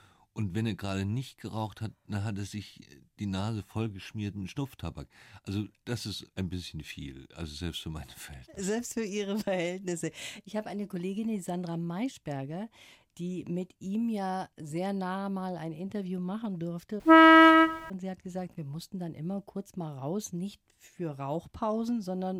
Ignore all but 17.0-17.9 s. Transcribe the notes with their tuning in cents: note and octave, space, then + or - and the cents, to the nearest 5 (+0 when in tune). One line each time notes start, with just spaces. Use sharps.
E4 -40